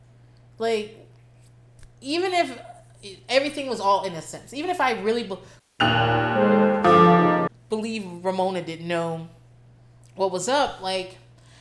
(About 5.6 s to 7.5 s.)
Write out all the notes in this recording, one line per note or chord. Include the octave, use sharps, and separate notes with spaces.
D#2 A#2 F#6 F7
G#3 A4 C5
G1 F3 A4 F5 D6
C#3 A#3 D#4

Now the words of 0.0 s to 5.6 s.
like, even if everything was all innocence, even if I really be-